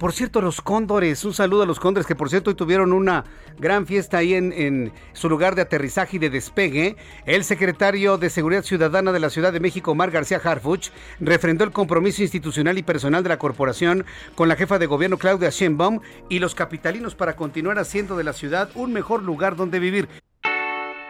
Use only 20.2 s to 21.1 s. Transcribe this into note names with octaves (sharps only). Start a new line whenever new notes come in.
D4 F#4 A4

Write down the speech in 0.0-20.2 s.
Por cierto, los Cóndores, un saludo a los Cóndores, que por cierto hoy tuvieron una gran fiesta ahí en, su lugar de aterrizaje y de despegue. El secretario de Seguridad Ciudadana de la Ciudad de México, Omar García Harfuch, refrendó el compromiso institucional y personal de la corporación con la jefa de gobierno Claudia Sheinbaum y los capitalinos para continuar haciendo de la ciudad un mejor lugar donde vivir.